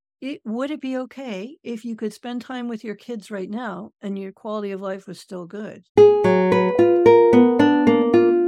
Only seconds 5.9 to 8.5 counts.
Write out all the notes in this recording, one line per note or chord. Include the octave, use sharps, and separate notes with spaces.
G#4
F#3
B4
F4
A#4
B3
D4
A#3
F4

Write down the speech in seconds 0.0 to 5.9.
it would it be okay if you could spend time with your kids right now and your quality of life was still good?